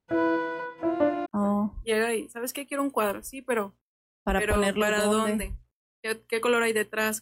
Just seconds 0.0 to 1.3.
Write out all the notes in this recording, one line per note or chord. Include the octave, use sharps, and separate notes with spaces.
E4 B4
E4 F4
D4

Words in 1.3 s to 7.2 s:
Oh, Llega y, ¿sabes qué? Quiero un cuadro, sí, pero, para pero ponerlo ¿para dónde. dónde? ¿Qué, qué color hay detrás?